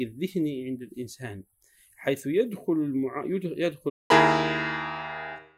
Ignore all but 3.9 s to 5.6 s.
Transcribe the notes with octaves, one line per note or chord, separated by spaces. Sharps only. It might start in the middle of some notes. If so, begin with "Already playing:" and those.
D#2 E4 G#4 A#4 B5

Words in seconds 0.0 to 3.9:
الذهني عند الإنسان حيث يدخل المع... يدخل